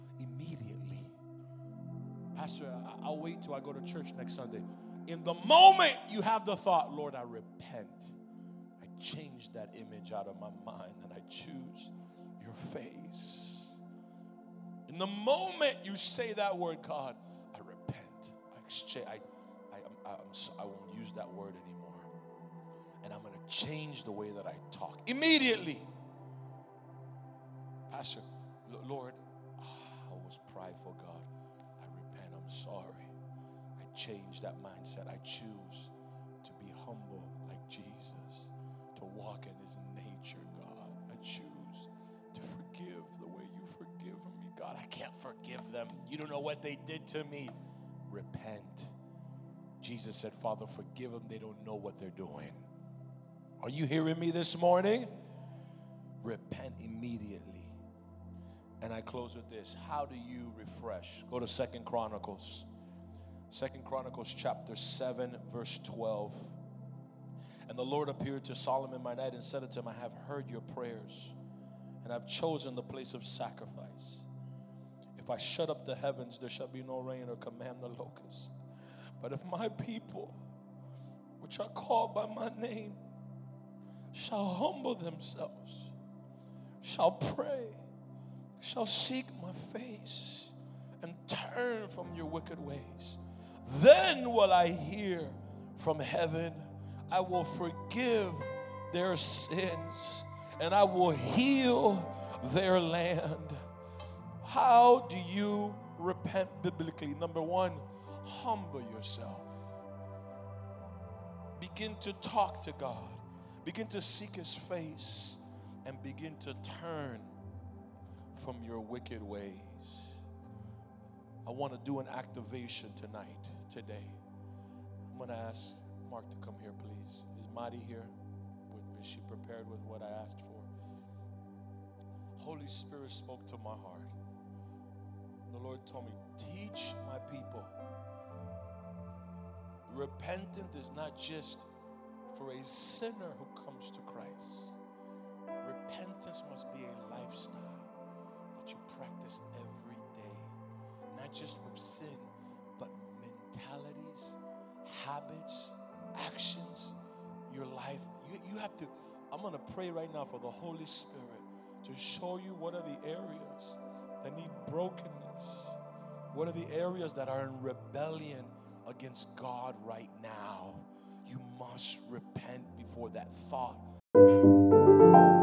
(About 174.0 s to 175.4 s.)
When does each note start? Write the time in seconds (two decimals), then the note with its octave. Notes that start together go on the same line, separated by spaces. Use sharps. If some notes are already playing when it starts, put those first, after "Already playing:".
174.15 G2 B4
174.43 G2
174.71 D3 A4
174.86 G4
174.99 F3 A4
175.14 G5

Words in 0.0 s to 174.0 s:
Immediately. Pastor, I'll wait till I go to church next Sunday. In the moment you have the thought, Lord, I repent. I change that image out of my mind and I choose your face. In the moment you say that word, God, I repent. I exchange. I, I, I'm, I'm, I won't use that word anymore. And I'm going to change the way that I talk immediately. Pastor, Lord, ah, I was prideful, God. I repent. I'm sorry. I change that mindset. I choose to be humble like Jesus, to walk in his nature, God. I choose to forgive the way you forgive me, God. I can't forgive them. You don't know what they did to me. Repent. Jesus said, Father, forgive them. They don't know what they're doing. Are you hearing me this morning? Repent immediately. And I close with this. How do you refresh? Go to Second Chronicles. Second Chronicles chapter 7, verse 12. And the Lord appeared to Solomon by night and said unto him, I have heard your prayers, and I've chosen the place of sacrifice. If I shut up the heavens, there shall be no rain or command the locusts. But if my people, which are called by my name, shall humble themselves, shall pray, shall seek my face, and turn from your wicked ways. Then will I hear from heaven. I will forgive their sins and I will heal their land. How do you repent biblically? Number one, humble yourself. Begin to talk to God. Begin to seek his face and begin to turn from your wicked ways. I want to do an activation tonight, today. I'm going to ask Mark to come here, please. Is Madi here? Is she prepared with what I asked for? Holy Spirit spoke to my heart. The Lord told me, teach my people. Repentant is not just for a sinner who comes to Christ. Repentance must be a lifestyle that you practice every day, not just with sin, but mentalities, habits, actions, your life. You, you have to, I'm going to pray right now for the Holy Spirit to show you what are the areas that need brokenness. What are the areas that are in rebellion against God right now? You must repent before that thought